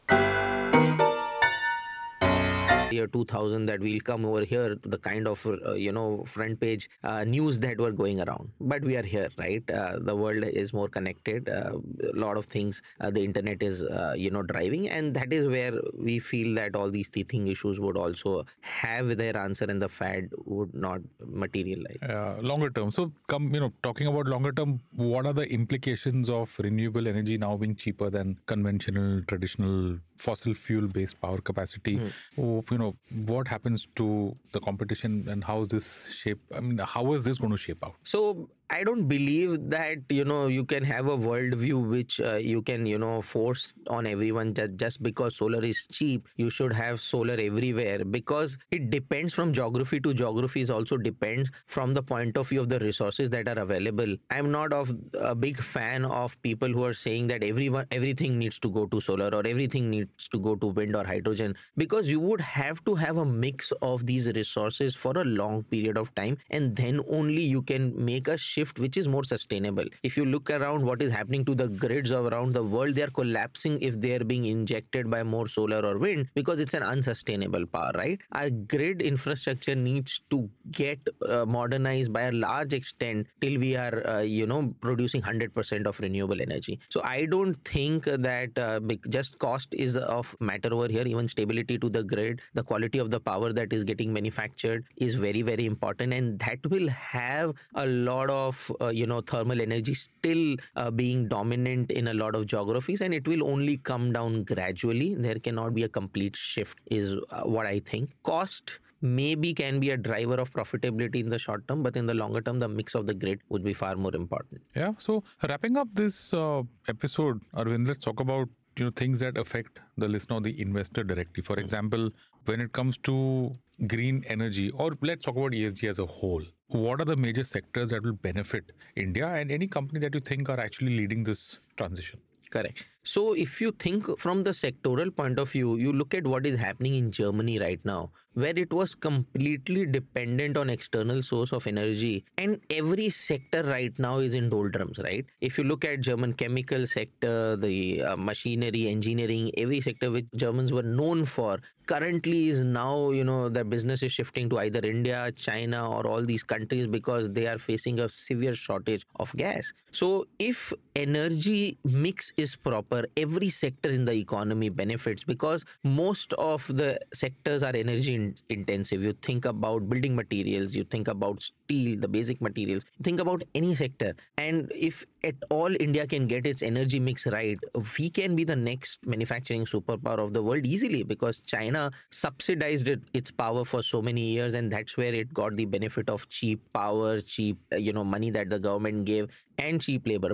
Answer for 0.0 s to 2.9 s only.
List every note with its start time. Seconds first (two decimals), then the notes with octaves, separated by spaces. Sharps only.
0.09 G1 G4 E5 F#6 B6
0.73 D#3 B3 A#4 C#7
0.99 A#4 D5 A5
1.42 A#5 F#6 A6 C#7
2.21 B1 F#2
2.67 B1 F5 A6 A#6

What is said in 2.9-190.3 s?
year 2000 2000 that we'll come over here to the kind of uh, you know front page uh, news that were going around. But we are here right? Uh, the world is more connected. Uh, a lot of things uh, the internet is you know driving. And that is where we feel that all these teething issues would also have their answer and the fad would not materialize. Longer term. So come you know talking about longer term what are the implications of renewable energy now being cheaper than conventional traditional fossil fuel based power capacity mm. you know what happens to the competition and how is this shape i mean how is this going to shape out so I don't believe that you know you can have a worldview which uh, you can you know force on everyone. That just because solar is cheap you should have solar everywhere. Because it depends from geography to geography is also depends from the point of view of the resources that are available. I'm not of a big fan of people who are saying that everyone everything needs to go to solar or everything needs to go to wind or hydrogen. Because you would have to have a mix of these resources for a long period of time and then only you can make a shift which is more sustainable. If you look around what is happening to the grids around the world, they are collapsing if they are being injected by more solar or wind because it's an unsustainable power, right? Our grid infrastructure needs to get uh, modernized by a large extent till we are, uh, you know, producing 100% of renewable energy. So I don't think that uh, just cost is of matter over here. Even stability to the grid, the quality of the power that is getting manufactured is very, very important. And that will have a lot of of uh, you know thermal energy still uh, being dominant in a lot of geographies and it will only come down gradually. There cannot be a complete shift is uh, what i think. Cost maybe can be a driver of profitability in the short term but in the longer term the mix of the grid would be far more important. Yeah so wrapping up this uh, episode arvind let's talk about you know things that affect the listener or the investor directly. For example when it comes to green energy or let's talk about esg as a whole what are the major sectors that will benefit india and any company that you think are actually leading this transition? Correct so, if you think from the sectoral point of view, you look at what is happening in Germany right now, where it was completely dependent on external source of energy, and every sector right now is in doldrums, right? If you look at German chemical sector, the uh, machinery, engineering, every sector which Germans were known for, currently is now, you know, their business is shifting to either India, China, or all these countries because they are facing a severe shortage of gas. So, if energy mix is proper every sector in the economy benefits because most of the sectors are energy in- intensive. You think about building materials you think about steel the basic materials. Think about any sector. And if at all india can get its energy mix right we can be the next manufacturing superpower of the world easily because china subsidized it, its power for so many years and that's where it got the benefit of cheap power cheap uh, you know money that the government gave and cheap labor.